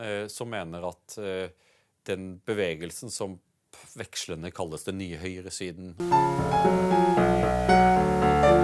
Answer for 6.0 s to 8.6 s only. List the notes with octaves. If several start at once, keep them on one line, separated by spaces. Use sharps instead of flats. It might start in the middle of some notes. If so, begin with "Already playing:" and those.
Already playing: F3
C#3 A5
F1
G#5
F#3
F3 G#5
B1
B1
F#3 F#5
D2
D2
D5
F3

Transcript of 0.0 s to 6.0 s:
som mener at den bevegelsen som vekslende kalles den nye høyresiden.